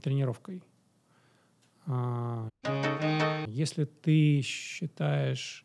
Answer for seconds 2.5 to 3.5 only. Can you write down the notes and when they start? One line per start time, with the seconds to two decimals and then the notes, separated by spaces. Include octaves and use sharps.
2.65 C#3 G#3
2.83 D#4 F#4 A4
3.01 D#3 G#3
3.20 D#4 F#4 A4